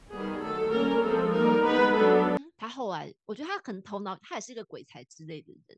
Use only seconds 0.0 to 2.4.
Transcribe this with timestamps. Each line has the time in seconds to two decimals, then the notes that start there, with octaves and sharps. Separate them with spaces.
0.11 D#3 G3 B3 G#4
0.42 D#3 F#3 A3 A4
0.73 G3 A#3 C#4 A#4
1.03 F3 G#3 C4 A4
1.33 G3 A#3 D#4 A#4
1.65 G#3 B3 D#4 B4
1.95 F#3 B3 D4 A4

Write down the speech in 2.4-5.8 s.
他后来，我觉得他可能头脑，他也是一个鬼才之类的人。